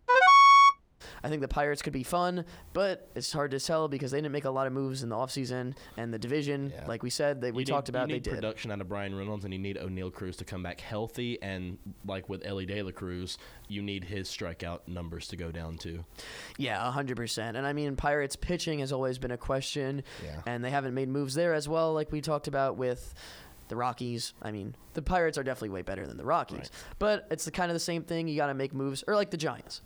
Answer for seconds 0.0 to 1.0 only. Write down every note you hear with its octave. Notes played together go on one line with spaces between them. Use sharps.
B4
C5
F#5
C#6